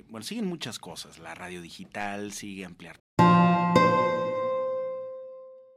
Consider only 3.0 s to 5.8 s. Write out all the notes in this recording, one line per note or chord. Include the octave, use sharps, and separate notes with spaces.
F3
C5